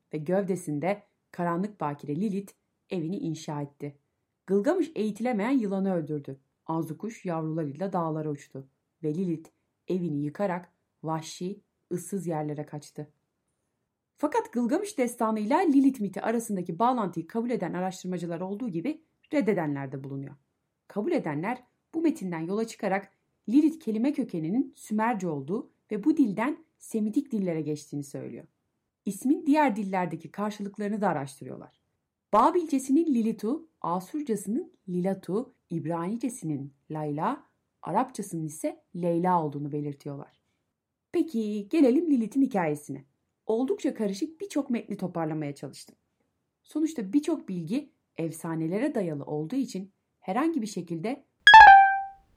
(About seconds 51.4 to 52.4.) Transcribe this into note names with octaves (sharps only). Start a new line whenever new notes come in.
G#6
A5
G#5
G5